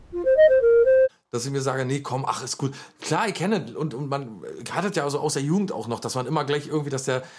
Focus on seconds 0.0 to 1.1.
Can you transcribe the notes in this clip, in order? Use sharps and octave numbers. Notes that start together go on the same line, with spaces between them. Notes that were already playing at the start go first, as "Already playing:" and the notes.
F4
C5
D#5
C5
A#4
C5